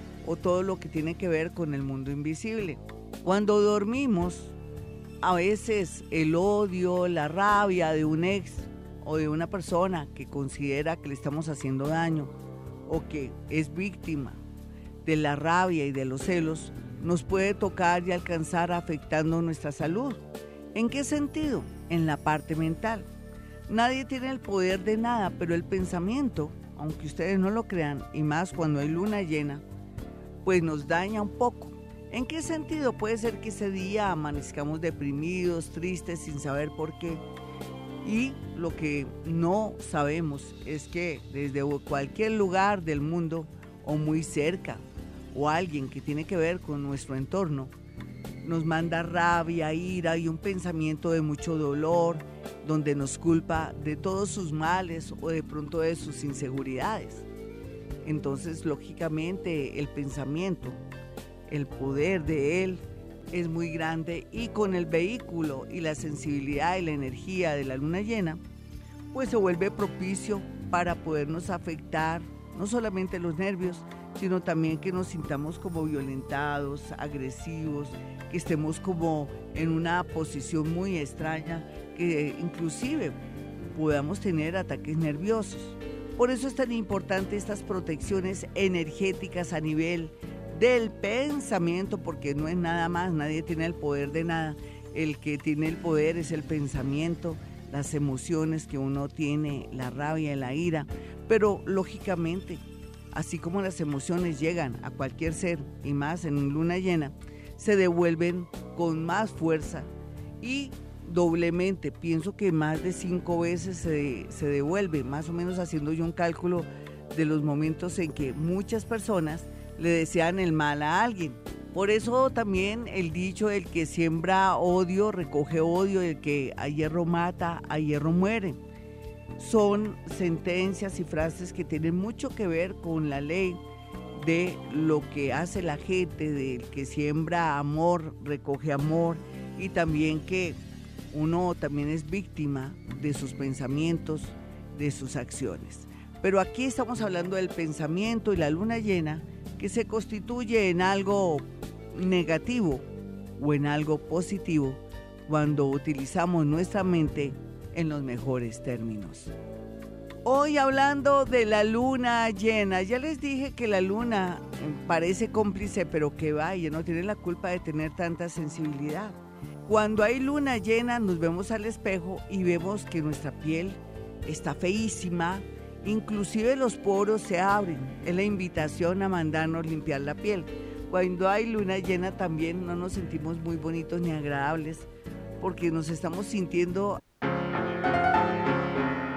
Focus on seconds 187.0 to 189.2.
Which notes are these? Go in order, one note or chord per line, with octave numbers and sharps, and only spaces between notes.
C#2 C#3 F3
A1 A2 F3
D2 C#3 F3 F#5
F5
F#5
A1 G#2 F3 A5
C#2 C#3 F3
F1 F2 C#3